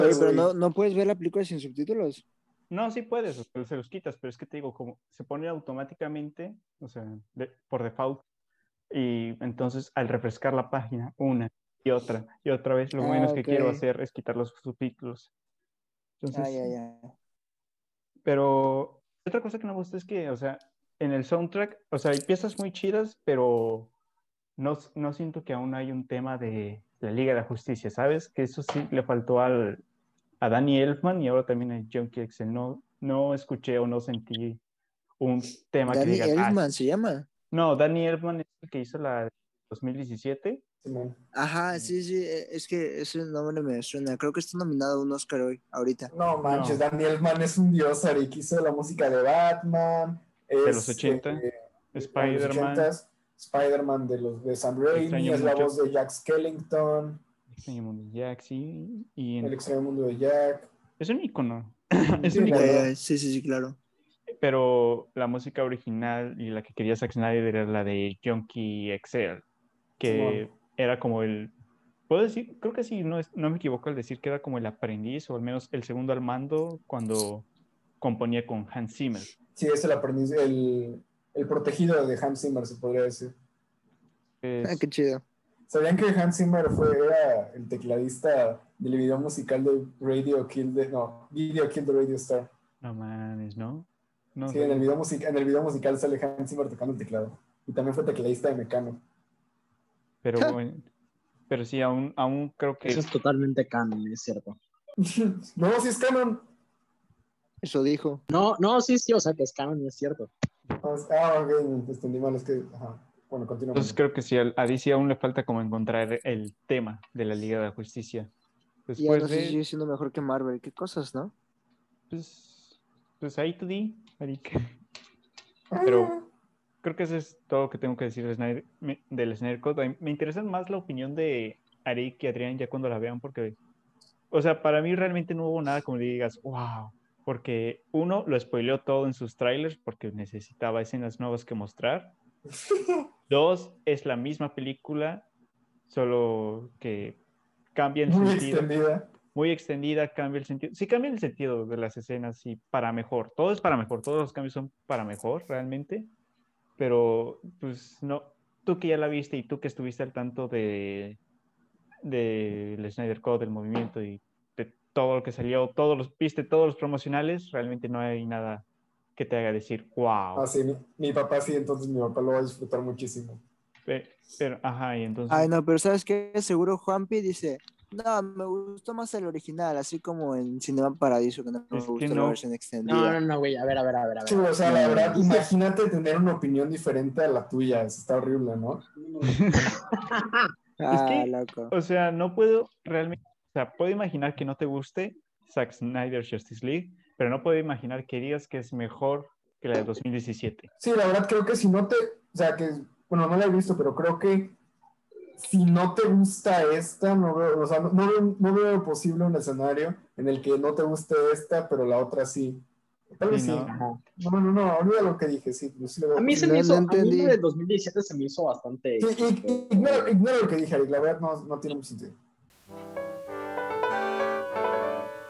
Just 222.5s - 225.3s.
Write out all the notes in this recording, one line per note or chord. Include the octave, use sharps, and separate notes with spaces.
G2 E3 G3
C#5
G2 D3 G3 D4 G4
B4
A4
B4
A3 C#4 G4 D5
C#5
G2 F#3 A3 D4 F#4 A4
B4
C#5
D5